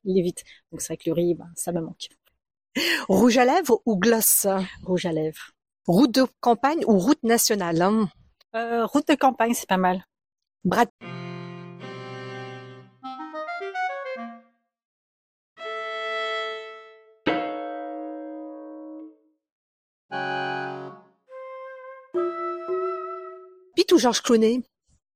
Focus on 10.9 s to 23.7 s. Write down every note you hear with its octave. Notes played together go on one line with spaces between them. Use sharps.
C3 F3
B2 G3 C4
C4
D#4
D#5
F5
G4
F#5
C#5
C5
A#3
A4 E5
D#4 A4 B4 C#5 F5
C#3 F#3 G#3 G5 G#5 F#6
C5
F4 D5 E5 D#6
F#4